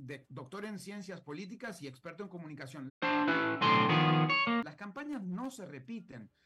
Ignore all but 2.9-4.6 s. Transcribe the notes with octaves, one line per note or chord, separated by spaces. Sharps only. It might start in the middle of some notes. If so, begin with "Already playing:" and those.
D4 C5
C#4 E4 B4
B1 A2 D3 C4 G#5 C6
D#3 F3 B3 G#4
C#5
A#3